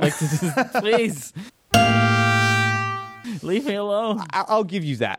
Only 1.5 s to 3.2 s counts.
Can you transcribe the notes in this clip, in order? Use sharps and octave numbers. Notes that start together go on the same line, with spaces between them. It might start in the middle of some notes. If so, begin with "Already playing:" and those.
A2 A#3 G4 F5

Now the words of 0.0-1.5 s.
Like, please